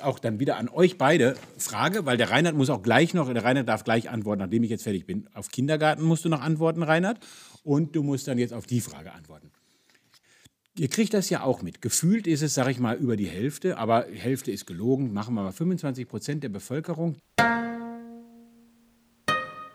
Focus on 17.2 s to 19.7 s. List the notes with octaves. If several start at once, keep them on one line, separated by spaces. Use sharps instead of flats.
A#3
D#5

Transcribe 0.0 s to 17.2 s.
auch dann wieder an euch beide frage, weil der Reinhard muss auch gleich noch, der Reinhard darf gleich antworten, nachdem ich jetzt fertig bin. Auf Kindergarten musst du noch antworten, Reinhard. Und du musst dann jetzt auf die Frage antworten. Ihr kriegt das ja auch mit. Gefühlt ist es, sage ich mal, über die Hälfte, aber Hälfte ist gelogen. Machen wir mal 25 Prozent der Bevölkerung,